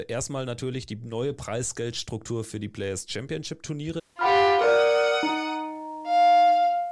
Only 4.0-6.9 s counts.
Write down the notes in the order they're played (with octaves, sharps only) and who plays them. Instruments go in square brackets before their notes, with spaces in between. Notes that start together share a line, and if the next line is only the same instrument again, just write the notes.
[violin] F4 G4 [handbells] F#5 B5 F6
[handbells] A#4 D5 [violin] F#5 D#6
[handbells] D#4
[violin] F5